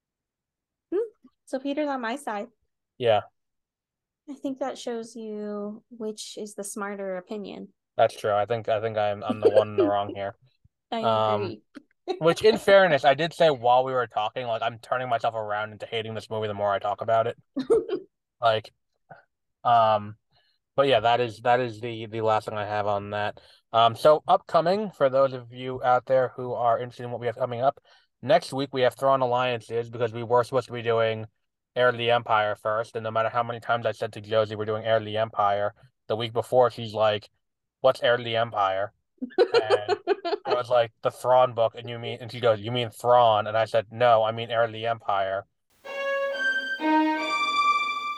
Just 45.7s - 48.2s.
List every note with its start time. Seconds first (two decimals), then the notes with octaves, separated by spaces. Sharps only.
45.88 C#5
46.34 G6
46.80 D#4
47.21 D6